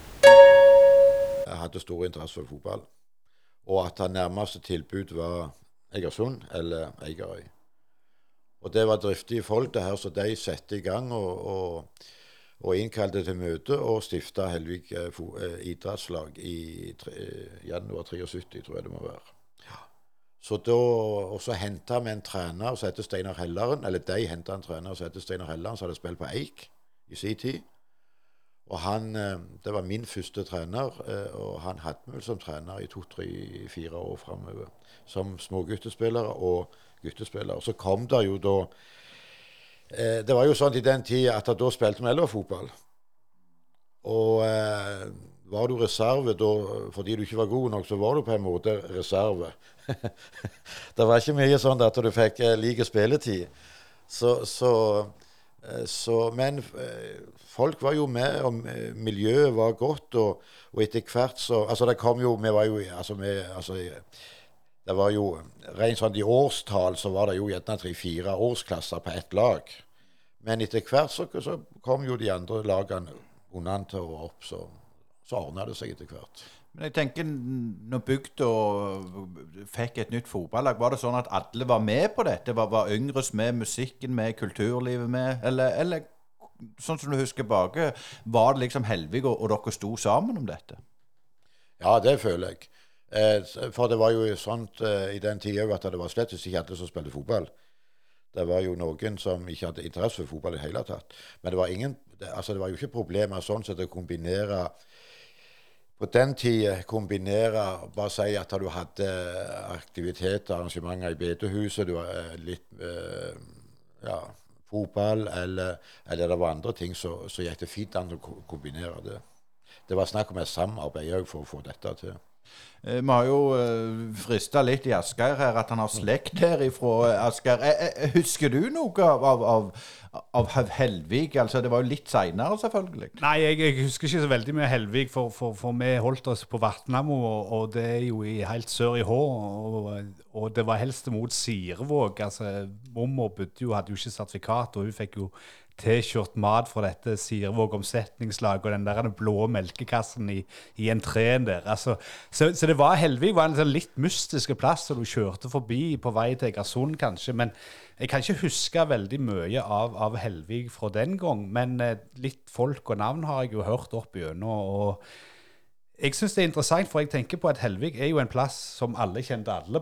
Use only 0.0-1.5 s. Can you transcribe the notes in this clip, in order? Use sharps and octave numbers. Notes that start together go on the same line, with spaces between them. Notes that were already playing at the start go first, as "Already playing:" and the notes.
C#5 A#5